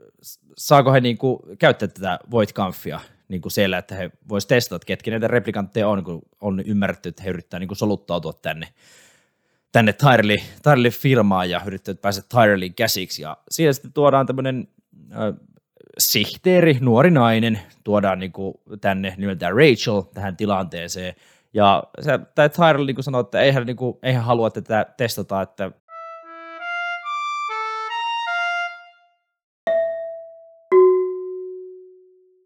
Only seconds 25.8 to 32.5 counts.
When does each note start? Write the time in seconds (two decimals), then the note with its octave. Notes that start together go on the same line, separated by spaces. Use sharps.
25.90 E5
26.26 E4
26.60 F5
27.05 D6
27.50 A4
27.90 A#5
28.27 F5
29.67 E5
30.72 F#4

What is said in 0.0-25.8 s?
saako he niin kuin, käyttää tätä Kampfia niin kuin siellä, että he voisivat testata, ketkä näitä replikantteja on, kun on ymmärretty, että he yrittävät niin soluttautua tänne, tänne Tyrelli, Tyrelli firmaan ja yrittävät päästä Tyrelliin käsiksi. Ja siinä sitten tuodaan tämmöinen äh, sihteeri, nuori nainen, tuodaan niin kuin tänne nimeltään Rachel tähän tilanteeseen. Ja se, tämä Tyrell niin sanoi, että eihän, niin kuin, eihän halua tätä testata, että